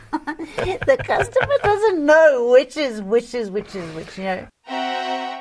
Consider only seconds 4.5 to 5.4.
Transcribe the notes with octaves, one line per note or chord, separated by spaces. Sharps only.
C4 F#4 E5 F#5 G5 A#5